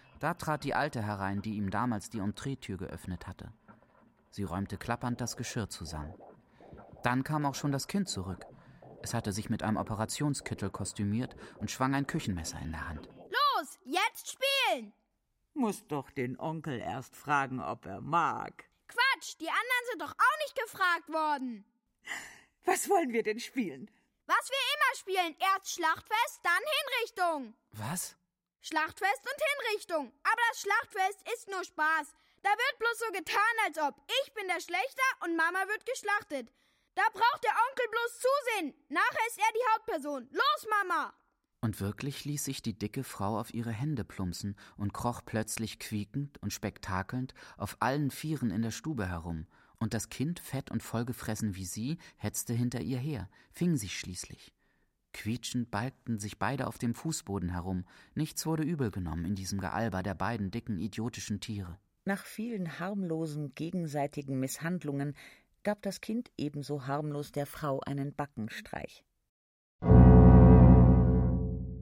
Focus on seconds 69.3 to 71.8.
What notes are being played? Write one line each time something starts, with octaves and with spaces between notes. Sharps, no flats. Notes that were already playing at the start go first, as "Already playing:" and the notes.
B1 F2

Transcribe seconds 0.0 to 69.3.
Da trat die Alte herein, die ihm damals die Entreetür geöffnet hatte. Sie räumte klappernd das Geschirr zusammen. Dann kam auch schon das Kind zurück. Es hatte sich mit einem Operationskittel kostümiert und schwang ein Küchenmesser in der Hand. Los, jetzt spielen! Muss doch den Onkel erst fragen, ob er mag. Quatsch, die anderen sind doch auch nicht gefragt worden. Was wollen wir denn spielen? Was wir immer spielen. Erst Schlachtfest, dann Hinrichtung. Was? Schlachtfest und Hinrichtung. Aber das Schlachtfest ist nur Spaß. Da wird bloß so getan, als ob ich bin der Schlechter und Mama wird geschlachtet. Da braucht der Onkel bloß zusehen. Nachher ist er die Hauptperson. Los, Mama! Und wirklich ließ sich die dicke Frau auf ihre Hände plumpsen und kroch plötzlich quiekend und spektakelnd auf allen Vieren in der Stube herum, und das Kind, fett und vollgefressen wie sie, hetzte hinter ihr her, fing sich schließlich. Quietschend balgten sich beide auf dem Fußboden herum, nichts wurde übel genommen in diesem Gealber der beiden dicken, idiotischen Tiere. Nach vielen harmlosen gegenseitigen Misshandlungen gab das Kind ebenso harmlos der Frau einen Backenstreich.